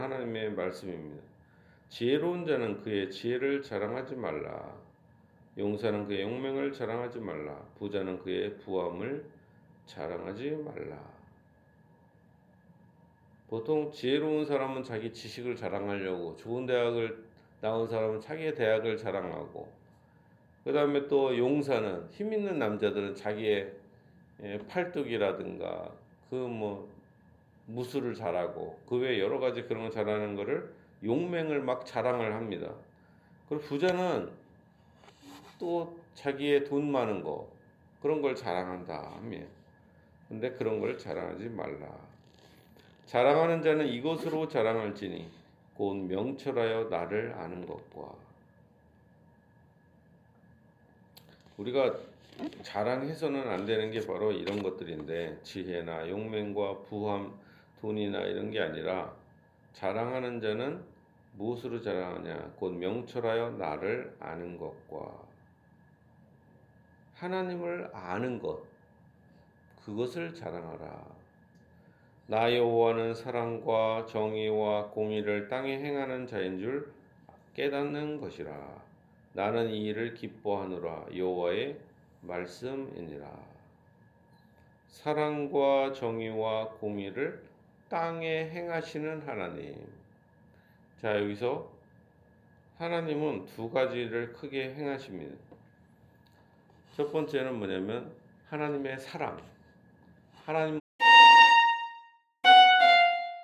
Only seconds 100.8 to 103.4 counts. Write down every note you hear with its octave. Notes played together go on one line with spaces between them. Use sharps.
A#5
F#5
F5